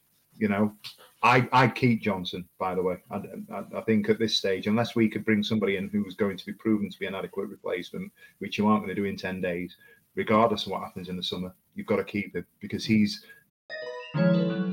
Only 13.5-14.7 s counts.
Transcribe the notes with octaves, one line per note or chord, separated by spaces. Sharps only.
D#5 A6 A#6
B4 B5
E7 F7
D#3 F3 G#3 E4 C#5
A4 B4
F#3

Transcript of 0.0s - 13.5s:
you know, I I keep Johnson. By the way, I, I, I, think at this stage, unless we could bring somebody in who's going to be proven to be an adequate replacement, which you aren't going to do in ten days, regardless of what happens in the summer, you've got to keep him because he's